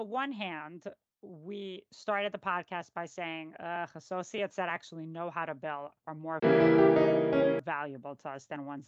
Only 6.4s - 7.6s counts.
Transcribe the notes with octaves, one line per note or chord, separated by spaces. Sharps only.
C#3 E3 G3 A#3
E4
G4
D#4
C#4